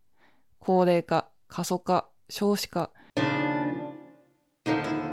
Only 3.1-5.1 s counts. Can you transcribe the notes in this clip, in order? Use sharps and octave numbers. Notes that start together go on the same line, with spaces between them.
D#2 C#3 F3 D4
D#2 D3 F3 D#4
E4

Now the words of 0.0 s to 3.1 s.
高齢化、過疎化、少子化、